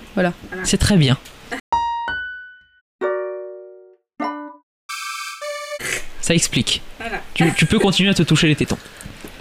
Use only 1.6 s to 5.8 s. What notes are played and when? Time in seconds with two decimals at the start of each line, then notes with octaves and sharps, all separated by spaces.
1.72 A#5
2.08 F#6
3.01 F#4 A#4 D5
4.20 D4 E5 B5
4.89 D6 E6 G6 C#7 D#7
5.41 D5 C#7